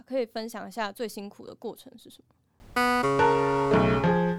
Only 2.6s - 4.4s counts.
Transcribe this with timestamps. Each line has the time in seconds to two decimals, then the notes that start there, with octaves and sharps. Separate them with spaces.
2.76 B3
3.03 C#3
3.19 A#4 A5 F#6
3.71 B1 A3
4.04 F3 G#4